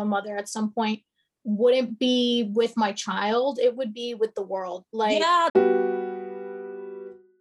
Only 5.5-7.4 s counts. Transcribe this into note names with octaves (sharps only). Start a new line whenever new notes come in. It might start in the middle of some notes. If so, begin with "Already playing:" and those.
G3 B3 F#4 G4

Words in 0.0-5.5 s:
mother at some point wouldn't be with my child it would be with the world like yeah,